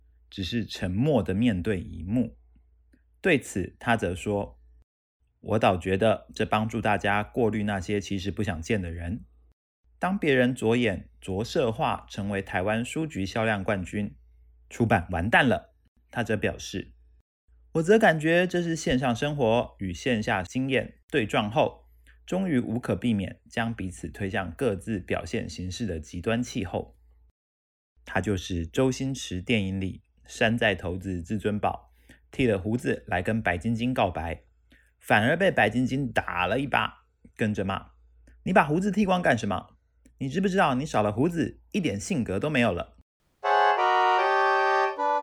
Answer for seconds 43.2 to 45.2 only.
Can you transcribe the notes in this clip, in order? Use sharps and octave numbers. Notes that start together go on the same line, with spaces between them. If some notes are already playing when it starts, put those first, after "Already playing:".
G#4 C5 C#5 E5 F#5 A5
F#4 A#4 D#5 A#5 B5 D6
G4 C#5 D#5 A5 D6 G6
D4 B4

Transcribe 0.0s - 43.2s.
只是沉默的面对一幕。对此，他则说：“我倒觉得这帮助大家过滤那些其实不想见的人。当别人着眼着色画成为台湾书局销量冠军，出版完蛋了。”他则表示：“我则感觉这是线上生活与线下经验对撞后。”终于无可避免将彼此推向各自表现形式的极端气候。他就是周星驰电影里山寨头子至尊宝，剃了胡子来跟白晶晶告白，反而被白晶晶打了一巴，跟着骂：“你把胡子剃光干什么？你知不知道你少了胡子，一点性格都没有了？